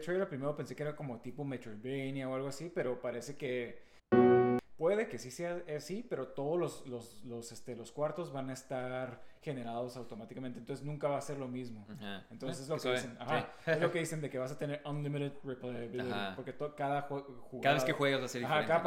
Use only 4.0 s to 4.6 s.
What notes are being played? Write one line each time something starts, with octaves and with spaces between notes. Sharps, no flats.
B2 F#3 B3 F#4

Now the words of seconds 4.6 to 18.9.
puede que sí sea así, pero todos los, los, los, este, los cuartos van a estar generados automáticamente, entonces nunca va a ser lo mismo. Ajá. Entonces Eh, es lo qué que dicen, ajá, Sí. es lo que dicen de que vas a tener unlimited replayability, Ajá. porque cada jugada, Cada vez que juegas va a ser diferente, cada ¿no?